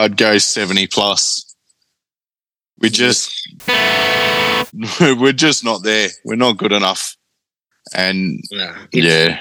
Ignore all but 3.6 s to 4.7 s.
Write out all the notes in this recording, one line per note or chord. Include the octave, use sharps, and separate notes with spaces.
A3 B3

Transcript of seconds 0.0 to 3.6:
I'd go seventy plus. We just